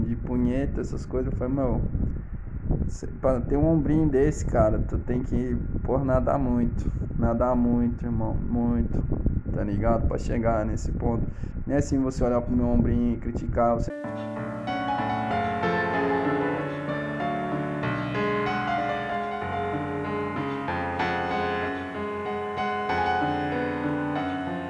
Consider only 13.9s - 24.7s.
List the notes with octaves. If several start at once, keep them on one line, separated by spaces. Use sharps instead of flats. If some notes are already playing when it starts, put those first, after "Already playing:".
Already playing: D4
A2
B1
C#4 F#5
G#5
A2
F#5
F#1 F5
F3 A4
F#2 G#4
G#4
D3 A4
B4
D3 C#5
D2 D5
F#3 F5
D3
B1
G#3
G#3 F#5
F5
D4
D5
G#3 F5
F#5
F#1
F5
D3
G#3
C#3
F2
F2 F#5
G#3 F#5
F#2
G#3
G#3 F#5
G#3 F#5
F2 F#5
G#5
F#5
D3
B3
D3
F#2 F#5
F3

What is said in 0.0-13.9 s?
de punheta, essas coisas. Eu falei, meu, pra ter um ombrinho desse, cara, tu tem que, por nadar muito, nadar muito, irmão, muito tá ligado? Pra chegar nesse ponto. Não é assim você olhar pro meu ombrinho e criticar, você